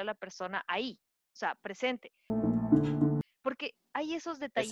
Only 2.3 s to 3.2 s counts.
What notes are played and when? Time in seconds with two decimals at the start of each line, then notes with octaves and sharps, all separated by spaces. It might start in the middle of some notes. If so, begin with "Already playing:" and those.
Already playing: A#1 A3
2.43 A#1
2.72 D3
3.01 D3